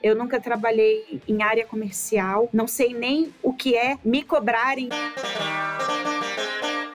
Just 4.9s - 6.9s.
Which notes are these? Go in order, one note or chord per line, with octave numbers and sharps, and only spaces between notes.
A#3 D4
C4
G3 A#3
G#3
D#3 G3
C4
A#3 D4
A#3 D4
G3 A#3
G#3 C4
A#3 D4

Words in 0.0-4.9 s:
eu nunca trabalhei em área comercial, não sei nem o que é me cobrar em